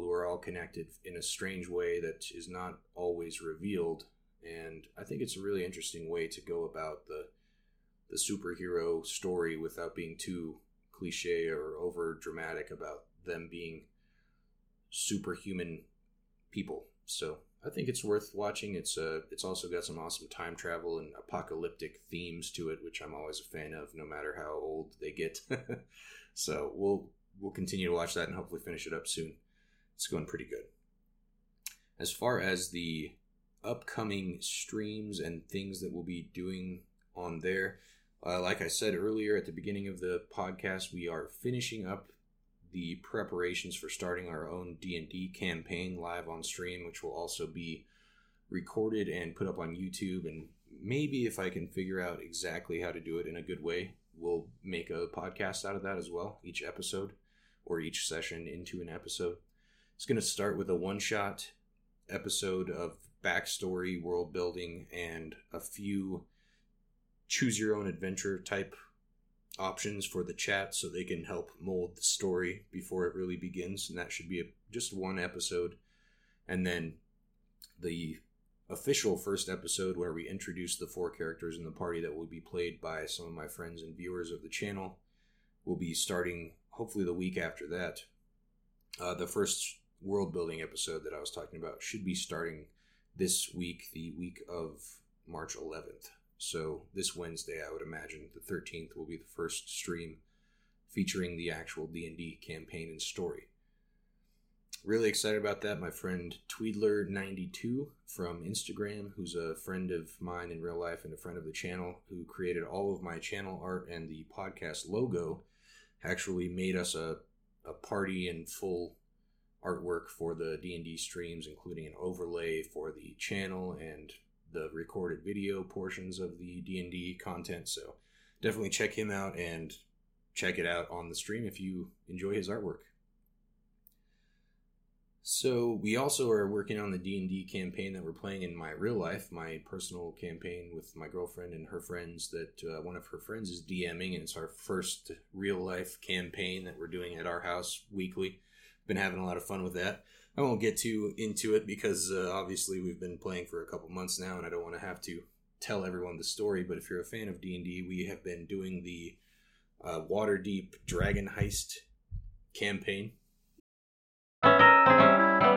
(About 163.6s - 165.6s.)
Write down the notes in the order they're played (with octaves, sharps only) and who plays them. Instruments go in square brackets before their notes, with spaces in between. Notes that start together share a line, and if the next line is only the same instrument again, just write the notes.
[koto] B3 C#4 [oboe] E5
[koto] A#4 D#5 [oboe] E6
[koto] C4 G#4
[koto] G3 C#4 [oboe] E5
[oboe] E4
[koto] G3 B3 [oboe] E5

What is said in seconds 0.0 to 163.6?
who are all connected in a strange way that is not always revealed. And I think it's a really interesting way to go about the the superhero story without being too cliche or over dramatic about them being superhuman people. So I think it's worth watching. It's uh, it's also got some awesome time travel and apocalyptic themes to it, which I'm always a fan of, no matter how old they get. so we'll we'll continue to watch that and hopefully finish it up soon. It's going pretty good. As far as the upcoming streams and things that we'll be doing on there. Uh, like I said earlier at the beginning of the podcast, we are finishing up the preparations for starting our own D&D campaign live on stream, which will also be recorded and put up on YouTube. And maybe if I can figure out exactly how to do it in a good way, we'll make a podcast out of that as well, each episode or each session into an episode. It's going to start with a one shot episode of backstory, world building, and a few choose your own adventure type options for the chat so they can help mold the story before it really begins and that should be a, just one episode and then the official first episode where we introduce the four characters in the party that will be played by some of my friends and viewers of the channel will be starting hopefully the week after that. Uh, the first world building episode that I was talking about should be starting this week, the week of March 11th. So this Wednesday, I would imagine the 13th will be the first stream featuring the actual D&D campaign and story. Really excited about that. My friend Tweedler92 from Instagram, who's a friend of mine in real life and a friend of the channel, who created all of my channel art and the podcast logo, actually made us a, a party and full artwork for the D&D streams, including an overlay for the channel and the recorded video portions of the D&D content. So definitely check him out and check it out on the stream if you enjoy his artwork. So we also are working on the D&D campaign that we're playing in my real life, my personal campaign with my girlfriend and her friends that uh, one of her friends is DMing and it's our first real life campaign that we're doing at our house weekly. Been having a lot of fun with that. I won't get too into it because uh, obviously we've been playing for a couple months now and I don't want to have to tell everyone the story, but if you're a fan of D&D, we have been doing the uh, Waterdeep Dragon Heist campaign.